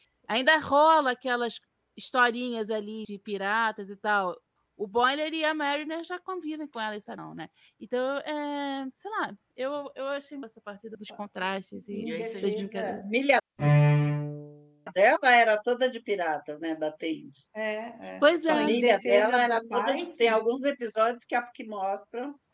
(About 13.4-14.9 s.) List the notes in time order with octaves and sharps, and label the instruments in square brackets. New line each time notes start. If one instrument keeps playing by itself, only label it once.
[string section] D3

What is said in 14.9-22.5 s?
dela era toda de piratas, né? Da Tende. É, é. Pois é. A milha dela era toda de, Tem alguns episódios que, que mostram